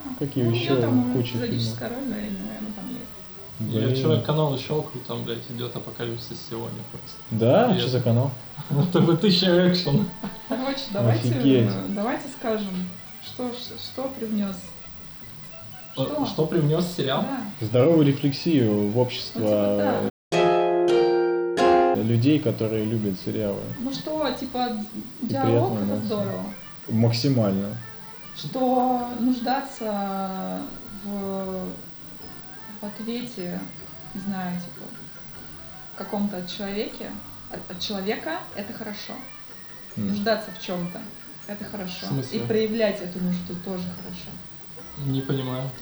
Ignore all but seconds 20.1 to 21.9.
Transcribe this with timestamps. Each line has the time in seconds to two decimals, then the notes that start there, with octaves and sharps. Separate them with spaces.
20.32 F3 G#4 D#5 E5
20.88 A#4 G5
21.57 C4 F4 G#4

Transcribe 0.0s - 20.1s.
Какие Ну, еще там куча фильмов. роль, наверное, она там есть. Я вчера канал щелкаю, там, блядь, идет апокалипсис сегодня просто. Да? Привет. Что за канал? ТВ тысяча экшен. Короче, давайте, Офигеть. давайте скажем, что, что, привнес. Что? Что привнес сериал? Да. Здоровую рефлексию в общество Ну, типа,